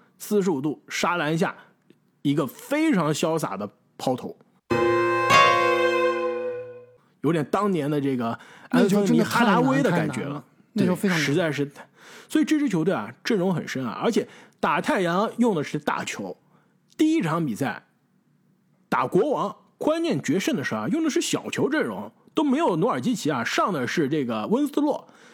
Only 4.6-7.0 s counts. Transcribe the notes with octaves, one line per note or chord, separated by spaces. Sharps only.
A#2 B4 C5
C#5 D#5 F5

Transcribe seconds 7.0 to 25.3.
有点当年的这个安东尼哈达威的感觉了那球非常实在是，所以这支球队啊阵容很深啊，而且打太阳用的是大球，第一场比赛打国王关键决胜的时候啊用的是小球阵容，都没有努尔基奇啊，上的是这个温斯洛。